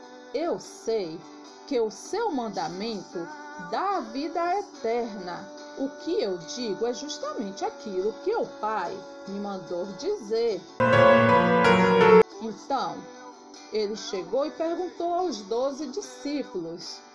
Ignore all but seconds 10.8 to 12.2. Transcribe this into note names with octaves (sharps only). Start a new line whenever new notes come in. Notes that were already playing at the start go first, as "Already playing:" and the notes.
Already playing: A#2 A3 B4 C5
A#2 C#5
F3 B4
F#3 A#4
F#3 A4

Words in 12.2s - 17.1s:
Então, ele chegou e perguntou aos doze discípulos: